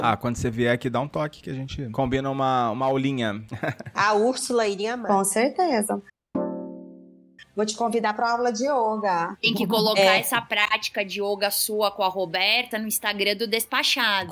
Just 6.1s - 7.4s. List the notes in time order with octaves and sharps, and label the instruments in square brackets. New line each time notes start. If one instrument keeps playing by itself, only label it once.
[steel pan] F#3 A3 C4 D4 E4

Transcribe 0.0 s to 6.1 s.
ah, quando você vier aqui, dá um toque que a gente combina uma, uma aulinha. A Úrsula iria amar. Com certeza.